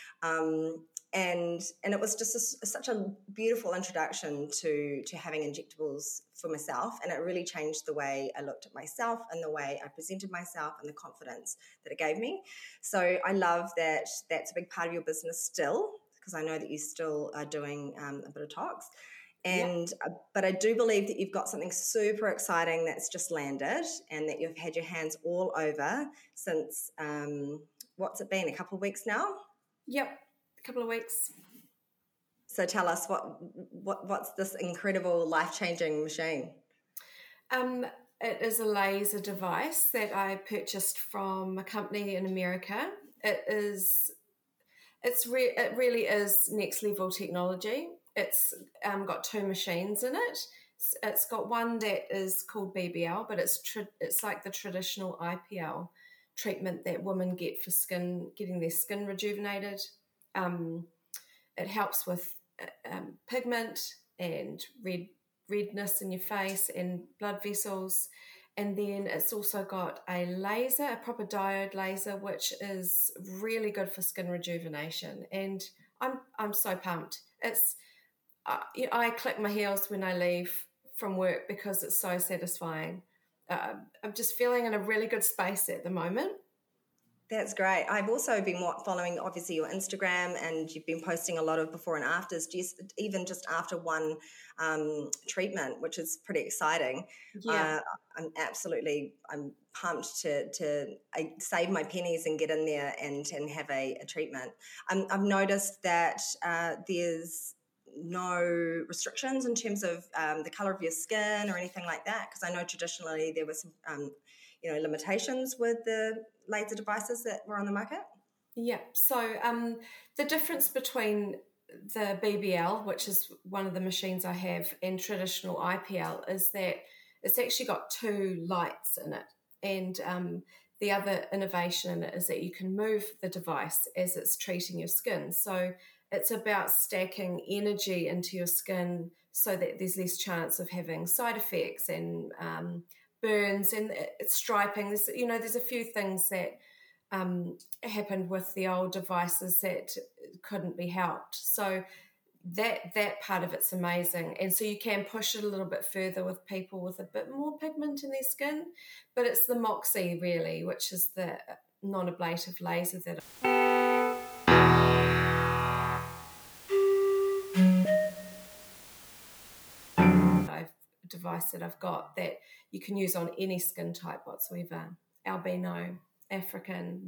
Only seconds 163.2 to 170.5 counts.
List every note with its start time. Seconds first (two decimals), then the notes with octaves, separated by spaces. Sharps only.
163.45 B3 G4 A4
164.47 E2 B2
166.70 G4
167.55 F#3
167.86 D#5
169.98 F2 D3 F#3 A5 D7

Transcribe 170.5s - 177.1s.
I've device that I've got that you can use on any skin type whatsoever, albino, African,